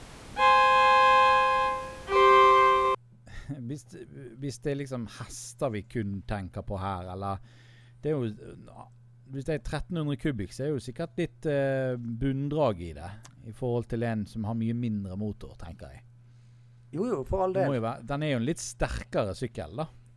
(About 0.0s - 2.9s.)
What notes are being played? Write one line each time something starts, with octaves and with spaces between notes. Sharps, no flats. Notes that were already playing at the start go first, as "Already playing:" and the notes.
C5 G#5
G4 C5